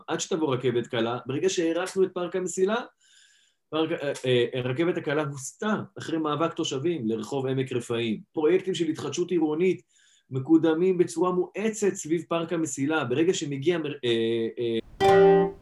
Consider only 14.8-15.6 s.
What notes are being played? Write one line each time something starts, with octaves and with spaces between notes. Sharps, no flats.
F3 D4 G4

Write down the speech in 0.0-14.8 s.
עד שתבוא רכבת קלה. ברגע שהארכנו את פארק המסילה, אה, אה, רכבת הקלה הוסטה אחרי מאבק תושבים לרחוב עמק רפאים. פרויקטים של התחדשות עירונית מקודמים בצורה מואצת סביב פארק המסילה. ברגע שמגיע,